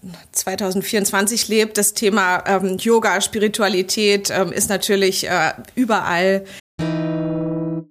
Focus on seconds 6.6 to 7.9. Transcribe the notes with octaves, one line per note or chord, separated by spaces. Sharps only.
E3 D#4 B4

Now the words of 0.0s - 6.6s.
2024 lebt. Das Thema ähm, Yoga, Spiritualität ähm, ist natürlich äh, überall